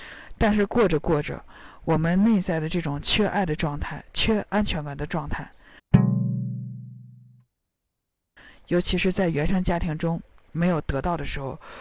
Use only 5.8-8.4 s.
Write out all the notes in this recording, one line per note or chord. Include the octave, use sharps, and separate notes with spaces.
B2 D3 F#3 G#3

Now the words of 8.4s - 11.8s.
尤其是在原生家庭中没有得到的时候，